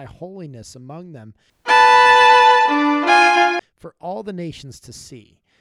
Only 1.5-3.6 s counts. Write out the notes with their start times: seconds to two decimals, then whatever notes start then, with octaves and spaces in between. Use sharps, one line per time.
1.67 B4 A5
2.68 D4
3.06 F4 G#5